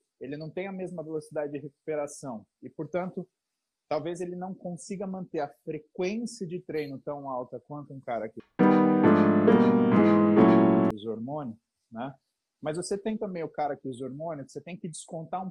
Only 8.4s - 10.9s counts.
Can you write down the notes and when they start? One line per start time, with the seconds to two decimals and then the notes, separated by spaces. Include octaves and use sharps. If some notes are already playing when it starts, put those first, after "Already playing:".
8.59 D#3 G3 B3
9.03 G#2 F3 A3 D4
9.48 B2 G3 A#3
9.92 G#2 E3 G#3
10.36 A#2 F#3 A3 C#4 E4